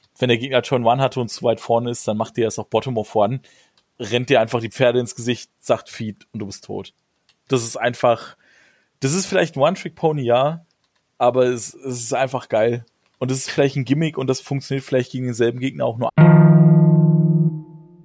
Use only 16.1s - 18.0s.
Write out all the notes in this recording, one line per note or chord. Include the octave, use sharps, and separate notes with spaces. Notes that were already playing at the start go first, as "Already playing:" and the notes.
D#3 F3